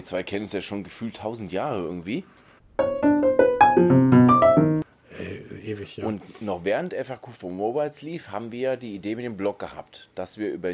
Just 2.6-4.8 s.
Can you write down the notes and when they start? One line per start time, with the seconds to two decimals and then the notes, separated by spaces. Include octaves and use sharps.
2.79 C#5
3.03 D4
3.23 C5
3.39 B4
3.61 G#5
3.77 F3
3.90 C3
4.12 B2
4.29 D6
4.42 E5
4.57 D#3